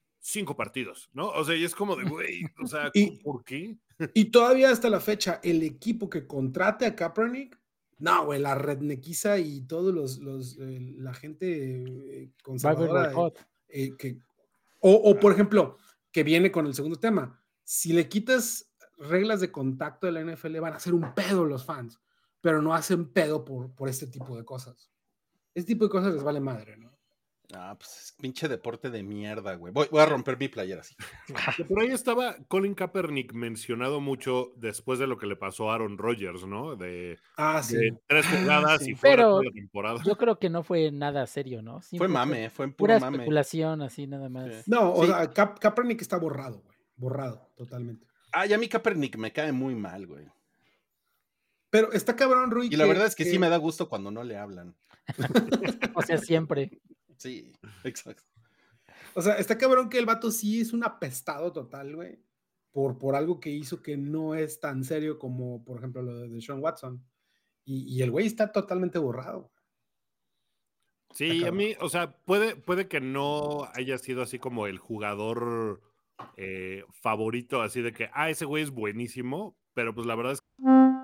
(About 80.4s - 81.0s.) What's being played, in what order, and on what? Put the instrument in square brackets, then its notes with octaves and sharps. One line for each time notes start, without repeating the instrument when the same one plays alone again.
[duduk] C4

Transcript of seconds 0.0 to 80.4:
cinco partidos, ¿no? O sea, y es como de, güey, o sea, Y- ¿por qué? Y todavía hasta la fecha, el equipo que contrate a Kaepernick, no, güey, la rednequiza y todos los, los eh, la gente eh, conservadora boycott. eh, que, o, o, por ejemplo, que viene con el segundo tema, si le quitas reglas de contacto de la NFL, van a hacer un pedo los fans, pero no hacen pedo por, por este tipo de cosas. Este tipo de cosas les vale madre, ¿no? Ah, pues es pinche deporte de mierda, güey. Voy, voy a romper mi playera así. Por ahí estaba Colin Kaepernick mencionado mucho después de lo que le pasó a Aaron Rodgers, ¿no? De, Ah, sí. de tres jugadas sí. y fuera Pero toda la temporada. Yo creo que no fue nada serio, ¿no? Fue mame, fue en Pura mame. especulación, así nada más. Sí. No, o Sí. sea, Ka- Kaepernick está borrado, güey. Borrado, totalmente. Ah, y a mí Kaepernick me cae muy mal, güey. Pero está cabrón, Rui. Y la verdad es que sí me da gusto cuando no le hablan. O sea, siempre. Sí, exacto. O sea, está cabrón que el vato sí es un apestado total, güey. Por, por algo que hizo que no es tan serio como, por ejemplo, lo de Sean Watson. Y, y el güey está totalmente borrado. Sí, a mí, o sea, puede, puede que no haya sido así como el jugador eh, favorito, así de que, ah, ese güey es buenísimo, pero pues la verdad es